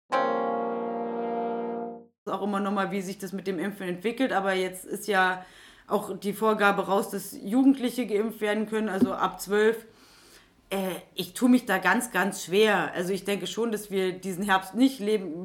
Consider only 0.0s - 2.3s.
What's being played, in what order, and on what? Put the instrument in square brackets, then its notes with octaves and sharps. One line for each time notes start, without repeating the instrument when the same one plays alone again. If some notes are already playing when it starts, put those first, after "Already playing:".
[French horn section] G2 F3 A#3 [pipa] C#3 C4 C#4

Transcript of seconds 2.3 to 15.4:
auch immer nochmal, wie sich das mit dem Impfen entwickelt. Aber jetzt ist ja auch die Vorgabe raus, dass Jugendliche geimpft werden können, also ab 12. Äh, ich tue mich da ganz, ganz schwer. Also ich denke schon, dass wir diesen Herbst nicht leben,